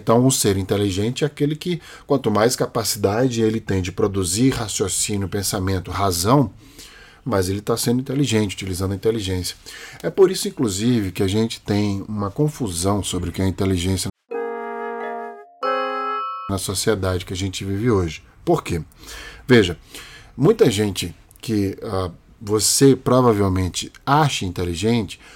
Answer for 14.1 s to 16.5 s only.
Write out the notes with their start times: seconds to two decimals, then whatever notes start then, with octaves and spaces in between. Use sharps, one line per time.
14.31 A#3 C#4 G#4 A#4
15.00 D#5 F5
15.63 C4 G#4 C5 C#5 C#6 E6